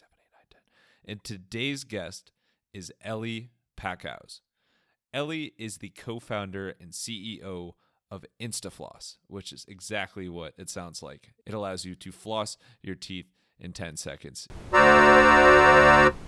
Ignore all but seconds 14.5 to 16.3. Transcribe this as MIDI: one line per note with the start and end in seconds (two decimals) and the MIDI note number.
14.74 16.07 38
14.74 16.07 66
14.74 16.07 72
14.74 16.07 74
14.74 16.07 82
14.74 16.07 88